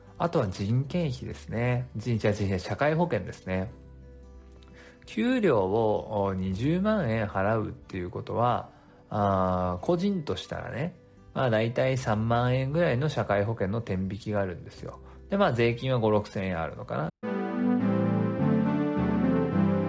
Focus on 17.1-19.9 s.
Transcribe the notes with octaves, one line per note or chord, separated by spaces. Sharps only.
A2 G3 B3
A2 E3 G3 C4
F#2 D3 A3
D4
E2 C3 F#3 A3
C4
G2 E3 G3 C4